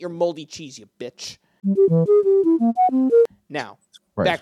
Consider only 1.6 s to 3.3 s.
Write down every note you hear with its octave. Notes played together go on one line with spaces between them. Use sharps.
G3
G4
E3
G#4
G4
E4
A#3
F#5
C4
A#4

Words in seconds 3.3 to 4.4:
Now, Right, Back